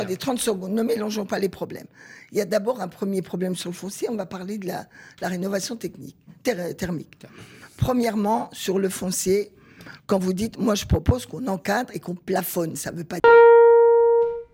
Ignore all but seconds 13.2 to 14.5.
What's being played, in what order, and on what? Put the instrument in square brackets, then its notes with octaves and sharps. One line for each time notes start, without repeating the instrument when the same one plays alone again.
[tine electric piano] A#4